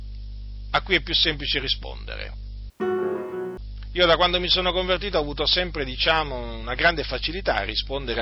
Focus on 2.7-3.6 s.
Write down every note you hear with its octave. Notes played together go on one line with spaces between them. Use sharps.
G#2 F#4
F3 G#3
B2
F#3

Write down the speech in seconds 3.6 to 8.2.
Io da quando mi sono convertito ho avuto sempre, diciamo, una grande facilità a rispondere